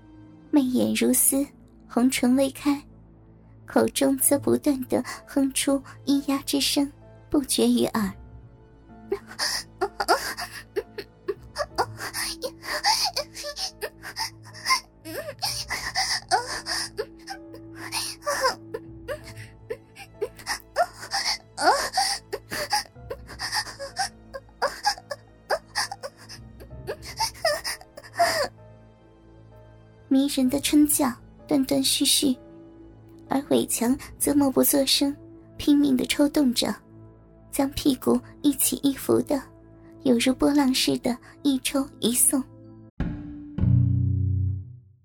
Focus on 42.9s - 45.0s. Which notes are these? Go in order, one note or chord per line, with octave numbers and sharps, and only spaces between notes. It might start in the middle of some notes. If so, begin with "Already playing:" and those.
D4
F#2 B2